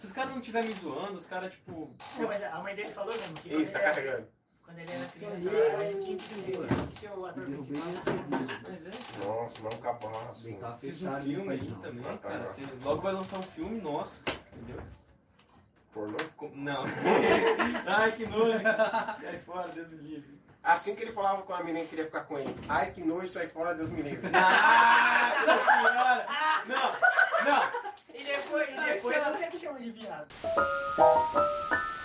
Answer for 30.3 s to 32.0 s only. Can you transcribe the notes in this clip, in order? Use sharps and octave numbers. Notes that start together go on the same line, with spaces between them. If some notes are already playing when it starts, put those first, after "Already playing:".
E5
C#5 D#6 F6
B4 D#5 E5 G5 G#5 A#5
A#5
D5 D#6 E6
F#6 A6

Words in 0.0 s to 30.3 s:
Se os caras não estiverem me zoando, os caras, tipo. Não, mas a mãe dele falou mesmo que Isso, tá carregando. Quando ele era criança, ele tinha que ser, tinha que ser o ator principal. Mas é. Nossa, não cabaço. Bem, tá Fiz um filme aí paizão. também, Ah, tá, cara. tá. Você logo vai lançar um filme nosso, entendeu? Pornô. Não. Ai, que nojo. Sai fora, Deus me livre. Assim que ele falava com a menina que queria ficar com ele. Ai, que nojo, sai fora, Deus me livre. Nossa senhora! Não, não, E depois, e depois ela até que chama de viado.